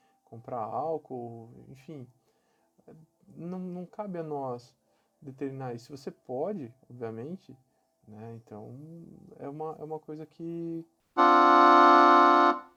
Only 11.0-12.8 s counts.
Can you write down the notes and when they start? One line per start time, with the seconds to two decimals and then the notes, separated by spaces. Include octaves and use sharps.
11.17 C4 D4 F4 F#5